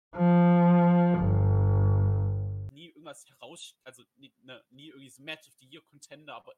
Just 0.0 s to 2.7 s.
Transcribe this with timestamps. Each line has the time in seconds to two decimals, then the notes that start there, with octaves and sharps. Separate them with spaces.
0.16 F3
1.18 G1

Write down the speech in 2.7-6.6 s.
Nie irgendwas heraus, also nie, ne, nie irgendwie so Match of the Year Contender, aber